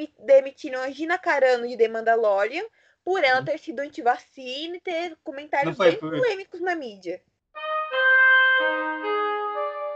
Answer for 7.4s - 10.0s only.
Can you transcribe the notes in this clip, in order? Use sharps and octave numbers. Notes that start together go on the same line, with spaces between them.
D#5
C5
D#4
G#4
D5